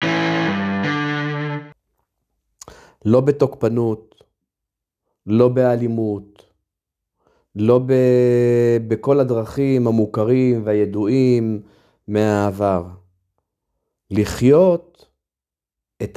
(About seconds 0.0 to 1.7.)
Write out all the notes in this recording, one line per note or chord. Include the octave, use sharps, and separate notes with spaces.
E3 C#4
G2
D3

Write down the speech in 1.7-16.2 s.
לא בתוקפנות, לא באלימות, לא ב, בכל הדרכים המוכרים והידועים מהעבר. לחיות את